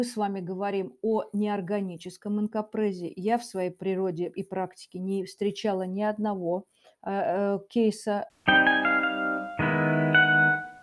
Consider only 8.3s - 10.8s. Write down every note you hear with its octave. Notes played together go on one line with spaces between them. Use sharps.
G3 C4 D#4 G5
G#5
F5
F5
D#3 G#3 B3 E4
F#5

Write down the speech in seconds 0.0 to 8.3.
с вами говорим о неорганическом инкопрезе. Я в своей природе и практике не встречала ни одного э, э, кейса